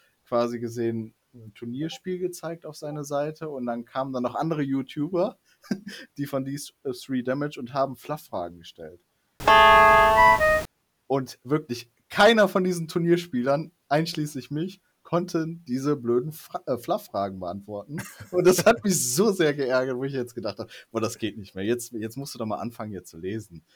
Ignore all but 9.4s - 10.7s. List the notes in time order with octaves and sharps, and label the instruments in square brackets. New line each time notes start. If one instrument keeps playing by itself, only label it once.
[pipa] A3 [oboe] G#4
[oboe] B5
D#5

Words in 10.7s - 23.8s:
Und wirklich keiner von diesen Turnierspielern, einschließlich mich, konnten diese blöden Fra äh, Flufffragen beantworten. Und das hat mich so sehr geärgert, wo ich jetzt gedacht habe, boah, das geht nicht mehr. Jetzt, jetzt musst du doch mal anfangen, hier zu lesen.